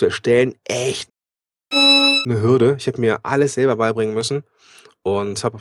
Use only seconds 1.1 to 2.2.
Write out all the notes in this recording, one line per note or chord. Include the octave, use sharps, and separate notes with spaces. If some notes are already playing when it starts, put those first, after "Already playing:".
C#4 E6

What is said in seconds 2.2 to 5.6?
eine Hürde. Ich habe mir alles selber beibringen müssen und habe